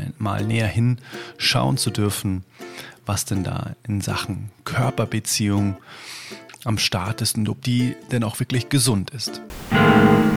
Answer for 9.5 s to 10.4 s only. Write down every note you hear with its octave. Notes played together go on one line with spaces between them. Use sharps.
A2 D#3 G#3 A#3